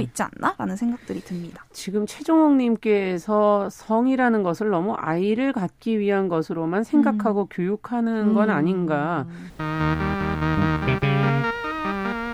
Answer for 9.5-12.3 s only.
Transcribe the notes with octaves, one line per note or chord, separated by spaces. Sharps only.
D#3
D#2
G3
D#2
D#3
G2
D#2
G3
C3
C#3 G3
A#3
A#4
D#4
G3
A#3